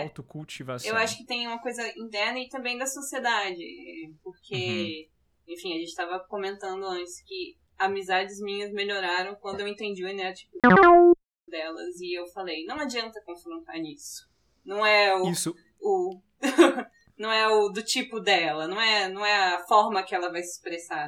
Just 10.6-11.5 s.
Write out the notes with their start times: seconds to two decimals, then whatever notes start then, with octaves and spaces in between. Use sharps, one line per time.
10.64 B3
10.70 F#3
10.76 G4
10.83 F4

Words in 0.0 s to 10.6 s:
Autocultivação. Eu acho que tem uma coisa interna e também da sociedade. Porque, Uhum. Enfim, a gente estava comentando antes que amizades minhas melhoraram quando eu entendi o enético